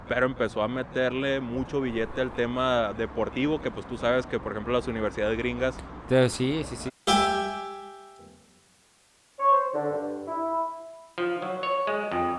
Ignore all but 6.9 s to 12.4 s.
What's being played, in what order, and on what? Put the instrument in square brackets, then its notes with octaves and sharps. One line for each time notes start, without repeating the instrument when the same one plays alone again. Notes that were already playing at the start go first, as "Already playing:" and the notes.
[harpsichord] G4 E5 G5 G#5
[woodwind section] C#5
C5
D3
G2
E4
[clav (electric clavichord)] F3
F#3
C#5
G#3
F2